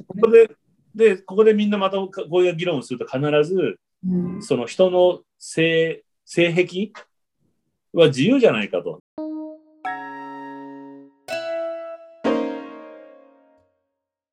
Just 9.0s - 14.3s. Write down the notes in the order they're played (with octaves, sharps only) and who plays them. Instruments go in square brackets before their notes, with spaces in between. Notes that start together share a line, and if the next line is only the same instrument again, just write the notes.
[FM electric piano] D#4
[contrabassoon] C#3 [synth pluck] F#5 [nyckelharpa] A#5 [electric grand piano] E6 G#6 A#6
[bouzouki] E4 E5 F#5
[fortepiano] A#3 C#4 D#4 A#4 C5 D#5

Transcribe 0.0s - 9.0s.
ここで、で、ここでみんなまたこういう議論をすると必ず、うん、その人の性、性癖は自由じゃないかと。